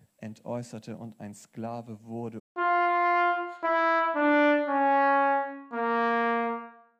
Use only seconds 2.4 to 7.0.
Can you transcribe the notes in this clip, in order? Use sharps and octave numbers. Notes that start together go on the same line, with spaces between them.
F4
E4
D4
C#4
A#3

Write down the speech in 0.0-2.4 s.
entäußerte und ein Sklave wurde,